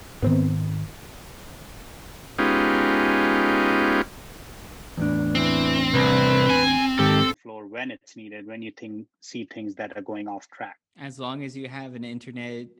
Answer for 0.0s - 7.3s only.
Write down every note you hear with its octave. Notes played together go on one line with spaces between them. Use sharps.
G#2 D#3 B3 C4
G#3 B3 C#4 D#4 F4 G4
E2 A2 D4
E3 C4
C2 B4
G#5
G#2 D#3 G4 A4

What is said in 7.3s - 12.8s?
floor when it's needed, when you think, see things that are going off track. As long as you have an internet